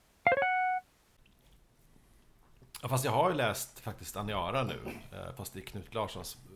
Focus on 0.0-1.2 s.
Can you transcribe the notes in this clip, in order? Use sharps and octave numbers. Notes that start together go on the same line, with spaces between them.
F5
C5
C#5
F#5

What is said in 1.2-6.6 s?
Ja, fast jag har ju läst faktiskt Aniara nu. eh, Fast i Knut Larssons